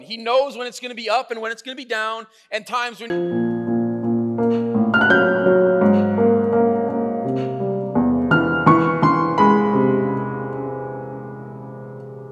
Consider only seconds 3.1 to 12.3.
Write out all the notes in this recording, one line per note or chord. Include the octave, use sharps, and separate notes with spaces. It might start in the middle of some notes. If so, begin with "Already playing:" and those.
Already playing: F3 G#6
A#2
A#2
A#2
A#3
A2
F6
F#6
F#3 G6
F#3
G#2
A#3
A#3
A#3
C3
G3
E2
E3 F6
E3 C#6
E3 C6
G#3 B5
C3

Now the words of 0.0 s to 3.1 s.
He knows when it's going to be up and when it's going to be down, and times when